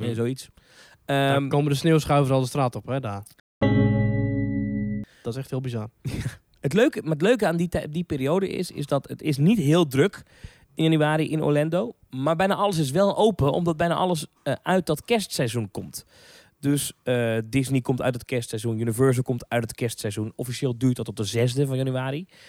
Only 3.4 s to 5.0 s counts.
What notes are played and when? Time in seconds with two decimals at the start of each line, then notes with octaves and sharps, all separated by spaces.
3.61 G1 A2 C3 G#3 C#4 B6